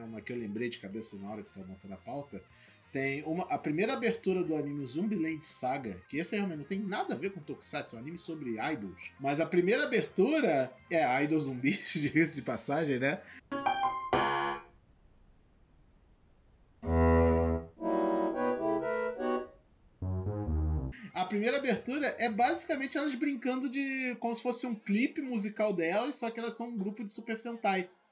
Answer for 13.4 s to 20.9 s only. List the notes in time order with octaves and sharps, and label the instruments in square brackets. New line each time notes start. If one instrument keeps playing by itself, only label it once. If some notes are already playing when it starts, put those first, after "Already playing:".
[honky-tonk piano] C#4
G5
C6
C#2
[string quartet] E2
[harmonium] F#3 G3 A#3 D#4 E4
A#2 B3 D#4 B4 C#5 G5
C#3 A3 E4 G4
A3 A#4 B4 E5
B3 D#4 F#4 G4 C#5 F#5
[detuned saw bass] F#2
G#2
D#2
D#2
C2